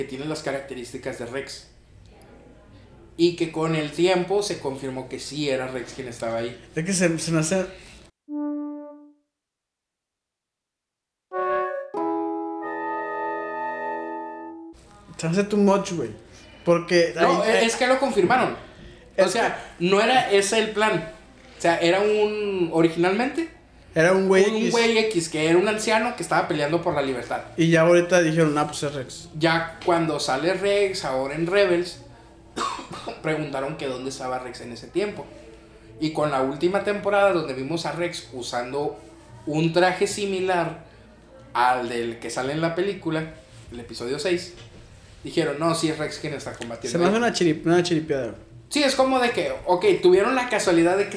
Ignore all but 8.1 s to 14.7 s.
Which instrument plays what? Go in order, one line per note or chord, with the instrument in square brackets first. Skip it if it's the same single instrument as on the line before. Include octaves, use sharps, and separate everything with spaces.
[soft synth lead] D4
[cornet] F#4 [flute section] C#5 D5
[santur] E4 G#4
[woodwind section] E2 D#5 A5